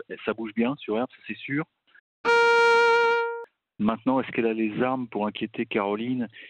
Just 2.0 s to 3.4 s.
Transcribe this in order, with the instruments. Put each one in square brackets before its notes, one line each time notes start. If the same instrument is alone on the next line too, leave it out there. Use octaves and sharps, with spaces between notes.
[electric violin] A#4